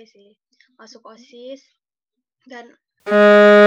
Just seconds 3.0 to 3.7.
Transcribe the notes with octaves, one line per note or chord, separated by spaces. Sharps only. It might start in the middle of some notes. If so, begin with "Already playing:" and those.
G#3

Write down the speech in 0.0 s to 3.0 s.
sih. Masuk OSIS dan